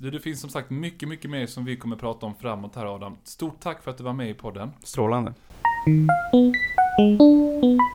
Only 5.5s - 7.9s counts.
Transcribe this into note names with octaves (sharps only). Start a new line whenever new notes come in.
A#5
D#3
F5
B3
B6
F#5
G#3
D4
B3
B5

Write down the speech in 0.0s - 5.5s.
Det, det finns som sagt mycket, mycket mer som vi kommer prata om framåt här Adam. Stort tack för att du var med i podden. Strålande.